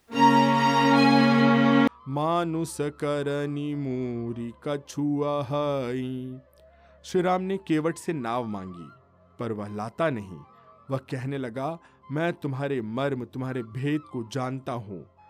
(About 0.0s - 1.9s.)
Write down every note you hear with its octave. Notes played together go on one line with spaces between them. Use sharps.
C#3 A#3 C#4 A#5
A#5
G#5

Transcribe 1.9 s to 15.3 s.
मानुष करनी मूरी कछुअहई श्री राम ने केवट से नाव मांगी, पर वह लाता नहीं। वह कहने लगा मैं तुम्हारे मर्म, तुम्हारे भेद को जानता हूँ।